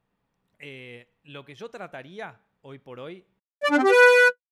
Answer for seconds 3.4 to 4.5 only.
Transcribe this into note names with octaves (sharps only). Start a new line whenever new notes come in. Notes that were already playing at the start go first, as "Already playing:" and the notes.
D5
D4
C4
G4
B4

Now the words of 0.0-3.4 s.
eh, lo que yo trataría hoy por hoy